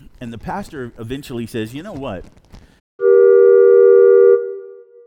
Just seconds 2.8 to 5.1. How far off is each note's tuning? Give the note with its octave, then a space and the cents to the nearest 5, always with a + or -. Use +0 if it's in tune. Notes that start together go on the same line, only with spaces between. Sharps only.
G4 +0 A#4 +35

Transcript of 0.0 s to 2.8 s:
and the pastor eventually says you know what